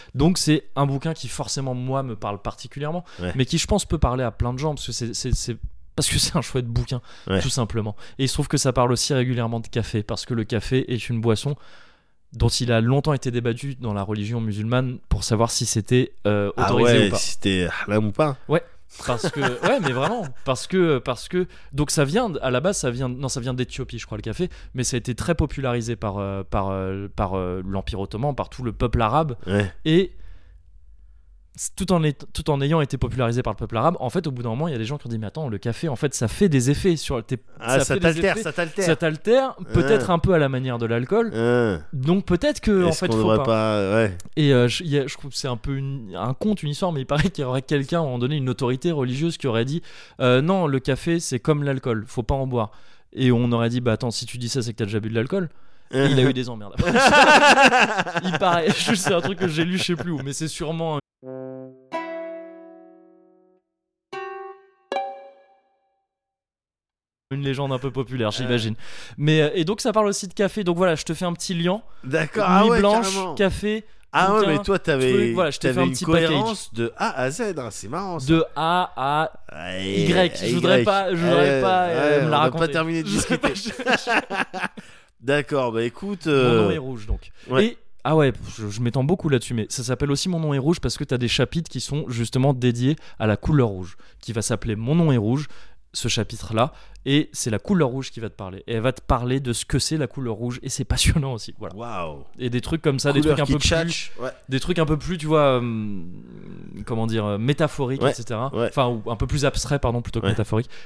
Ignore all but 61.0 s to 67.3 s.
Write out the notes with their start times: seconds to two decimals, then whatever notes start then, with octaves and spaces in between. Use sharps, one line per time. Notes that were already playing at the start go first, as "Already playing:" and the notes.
61.23 C3
61.92 F#3 E4 E5 F#5
64.13 F#4 G4
64.92 C#5 G5